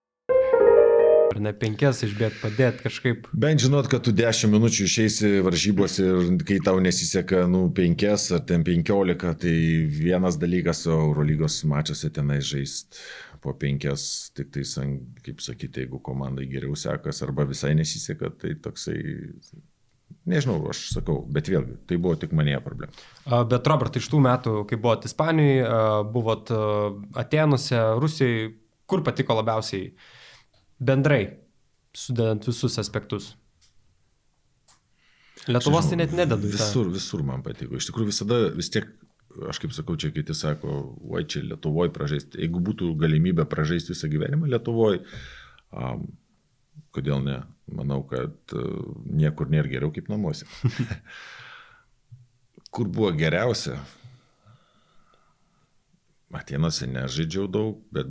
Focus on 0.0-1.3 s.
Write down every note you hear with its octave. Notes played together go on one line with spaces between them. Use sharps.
C5
A#4
G#4
A#4
D5
D#5